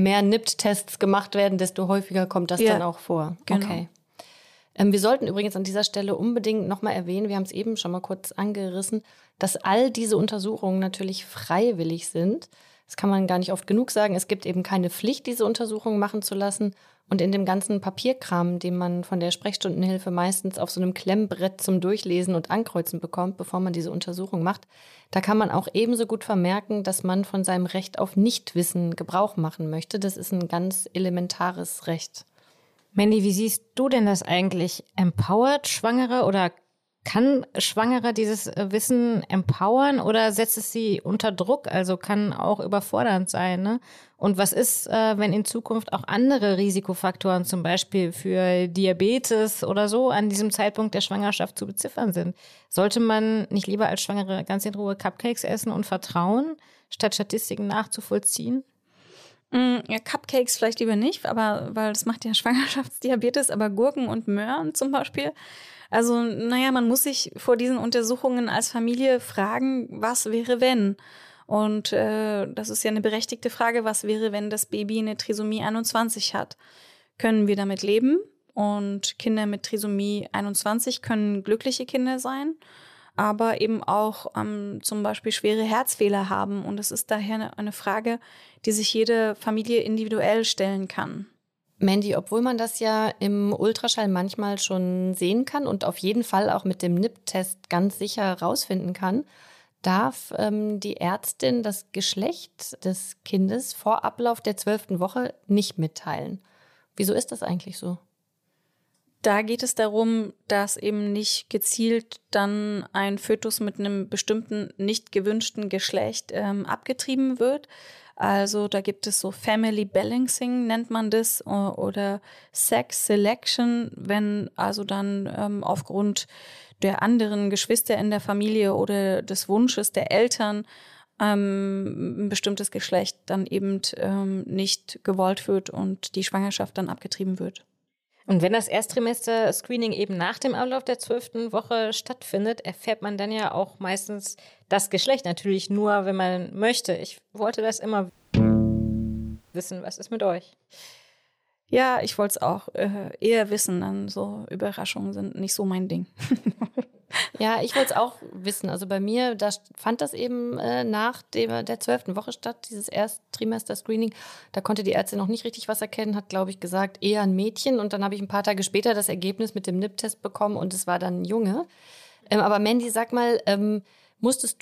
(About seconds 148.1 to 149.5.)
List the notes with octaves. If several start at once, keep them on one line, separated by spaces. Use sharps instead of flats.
D1 A2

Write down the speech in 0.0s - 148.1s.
mehr NIP-Tests gemacht werden, desto häufiger kommt das ja. dann auch vor. Genau. Okay. Ähm, wir sollten übrigens an dieser Stelle unbedingt nochmal erwähnen, wir haben es eben schon mal kurz angerissen, dass all diese Untersuchungen natürlich freiwillig sind. Das kann man gar nicht oft genug sagen. Es gibt eben keine Pflicht, diese Untersuchungen machen zu lassen. Und in dem ganzen Papierkram, den man von der Sprechstundenhilfe meistens auf so einem Klemmbrett zum Durchlesen und Ankreuzen bekommt, bevor man diese Untersuchung macht, da kann man auch ebenso gut vermerken, dass man von seinem Recht auf Nichtwissen Gebrauch machen möchte. Das ist ein ganz elementares Recht. Mandy, wie siehst du denn das eigentlich? Empowert Schwangere oder kann Schwangere dieses äh, Wissen empowern oder setzt es sie unter Druck? Also kann auch überfordernd sein. Ne? Und was ist, äh, wenn in Zukunft auch andere Risikofaktoren, zum Beispiel für Diabetes oder so, an diesem Zeitpunkt der Schwangerschaft zu beziffern sind? Sollte man nicht lieber als Schwangere ganz in Ruhe Cupcakes essen und vertrauen, statt Statistiken nachzuvollziehen? Mm, ja, Cupcakes vielleicht lieber nicht, aber weil das macht ja Schwangerschaftsdiabetes, aber Gurken und Möhren zum Beispiel also, naja, man muss sich vor diesen Untersuchungen als Familie fragen, was wäre, wenn? Und äh, das ist ja eine berechtigte Frage, was wäre, wenn das Baby eine Trisomie 21 hat? Können wir damit leben? Und Kinder mit Trisomie 21 können glückliche Kinder sein, aber eben auch ähm, zum Beispiel schwere Herzfehler haben. Und es ist daher eine, Frage, die sich jede Familie individuell stellen kann. Mandy, obwohl man das ja im Ultraschall manchmal schon sehen kann und auf jeden Fall auch mit dem NIP-Test ganz sicher herausfinden kann, darf ähm, die Ärztin das Geschlecht des Kindes vor Ablauf der zwölften Woche nicht mitteilen. Wieso ist das eigentlich so? Da geht es darum, dass eben nicht gezielt dann ein Fötus mit einem bestimmten nicht gewünschten Geschlecht ähm, abgetrieben wird, also da gibt es so Family Balancing nennt man das oder Sex Selection, wenn also dann ähm, aufgrund der anderen Geschwister in der Familie oder des Wunsches der Eltern ähm, ein bestimmtes Geschlecht dann eben ähm, nicht gewollt wird und die Schwangerschaft dann abgetrieben wird. Und wenn das Erstrimester-Screening eben nach dem Ablauf der zwölften Woche stattfindet, erfährt man dann ja auch meistens das Geschlecht. Natürlich nur, wenn man möchte. Ich wollte das immer